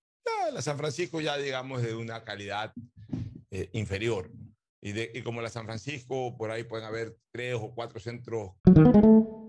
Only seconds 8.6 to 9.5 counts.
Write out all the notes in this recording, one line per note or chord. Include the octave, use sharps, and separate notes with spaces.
F#3
D#3
B3
G#3
A3